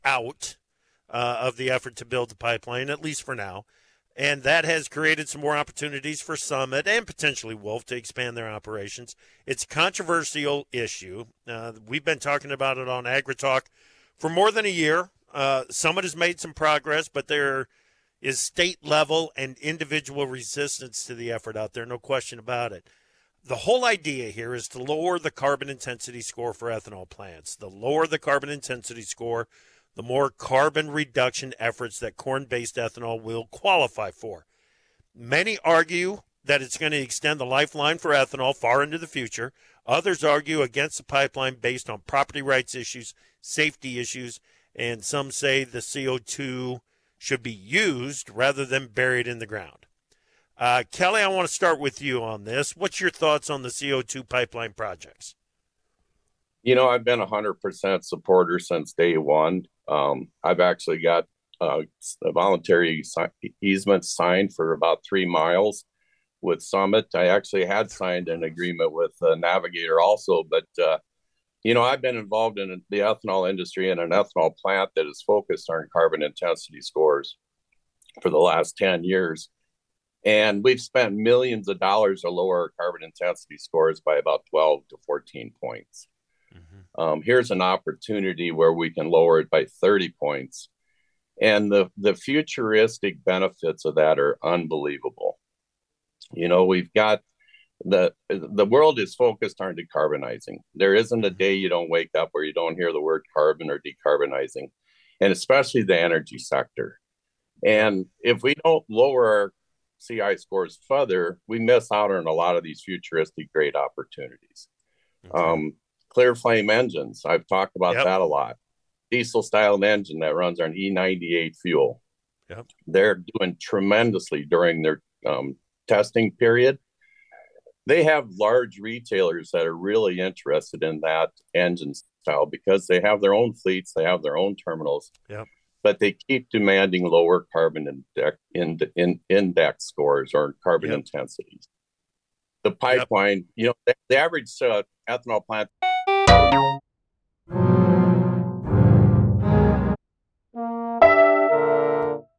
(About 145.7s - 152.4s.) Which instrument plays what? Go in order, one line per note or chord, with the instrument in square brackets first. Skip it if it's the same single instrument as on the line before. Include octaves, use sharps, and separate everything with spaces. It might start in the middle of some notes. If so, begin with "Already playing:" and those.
[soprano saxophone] F#5
G4
[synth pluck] A#1 F2 B4 [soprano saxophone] D5 [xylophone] F5 D#6
[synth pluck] C#3 [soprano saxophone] A#5
[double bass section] G#2 B2 F3 F#3
F#1 D2 G2 A#2 D3 F3
C#2 G2 B2 D#3 F#3 G#3
[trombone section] A#3
[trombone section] D4 G4 [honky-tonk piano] E5
[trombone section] A#2 D3 A#4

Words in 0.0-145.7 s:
out uh, of the effort to build the pipeline, at least for now. And that has created some more opportunities for Summit and potentially Wolf to expand their operations. It's a controversial issue. Uh, we've been talking about it on AgriTalk for more than a year. Uh, Summit has made some progress, but there is state level and individual resistance to the effort out there, no question about it. The whole idea here is to lower the carbon intensity score for ethanol plants. The lower the carbon intensity score, the more carbon reduction efforts that corn based ethanol will qualify for. Many argue that it's going to extend the lifeline for ethanol far into the future. Others argue against the pipeline based on property rights issues, safety issues, and some say the CO2 should be used rather than buried in the ground. Uh, Kelly, I want to start with you on this. What's your thoughts on the CO2 pipeline projects? You know, I've been a 100% supporter since day one. Um, I've actually got uh, a voluntary easement signed for about three miles with Summit. I actually had signed an agreement with uh, Navigator also, but uh, you know, I've been involved in the ethanol industry and an ethanol plant that is focused on carbon intensity scores for the last 10 years. And we've spent millions of dollars to lower carbon intensity scores by about 12 to 14 points. Mm-hmm. Um, here's an opportunity where we can lower it by 30 points. And the, the futuristic benefits of that are unbelievable. You know, we've got the the world is focused on decarbonizing. There isn't a day you don't wake up where you don't hear the word carbon or decarbonizing, and especially the energy sector. And if we don't lower our CI scores further, we miss out on a lot of these futuristic great opportunities. Okay. Um, ClearFlame engines. I've talked about yep. that a lot. Diesel styled engine that runs on E98 fuel. Yep. They're doing tremendously during their um, testing period. They have large retailers that are really interested in that engine style because they have their own fleets, they have their own terminals. Yep. But they keep demanding lower carbon index, in, in, index scores or carbon yep. intensities. The pipeline, you know, the, the average uh, ethanol plant